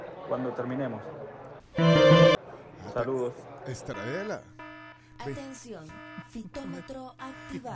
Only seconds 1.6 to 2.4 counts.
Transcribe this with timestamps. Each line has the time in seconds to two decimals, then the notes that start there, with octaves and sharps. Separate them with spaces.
1.78 E3 C5 D5
1.95 D#3
2.11 E3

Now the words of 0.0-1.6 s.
cuando terminemos.